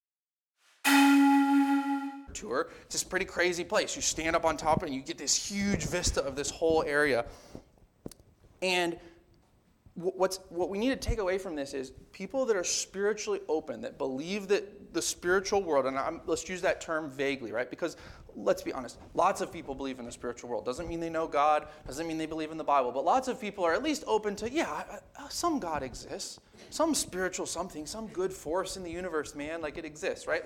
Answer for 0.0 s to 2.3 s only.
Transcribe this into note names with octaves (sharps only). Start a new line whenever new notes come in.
C#4